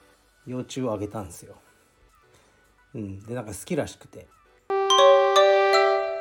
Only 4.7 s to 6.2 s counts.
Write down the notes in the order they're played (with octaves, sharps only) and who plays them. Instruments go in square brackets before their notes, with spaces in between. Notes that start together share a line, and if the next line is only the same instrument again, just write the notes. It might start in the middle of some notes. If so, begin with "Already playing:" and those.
Already playing: [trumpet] G4
[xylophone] C6
C#5 C#6
D5 D6
E5 E6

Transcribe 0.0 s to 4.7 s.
幼虫をあげたんですよ。うん、でなんか好きらしくて。